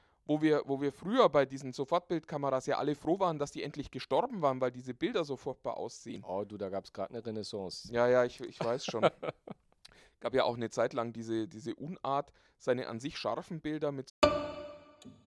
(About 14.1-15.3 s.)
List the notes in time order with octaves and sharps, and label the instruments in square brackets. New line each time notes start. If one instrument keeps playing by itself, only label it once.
[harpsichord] D4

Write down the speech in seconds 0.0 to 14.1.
wo wir, wo wir früher bei diesen Sofortbildkameras ja alle froh waren, dass die endlich gestorben waren, weil diese Bilder so furchtbar aussehen. Oh, du, da gab es gerade eine Renaissance. Ja, ja, ich, ich weiß schon. Gab ja auch eine Zeit lang diese, diese Unart, seine an sich scharfen Bilder mit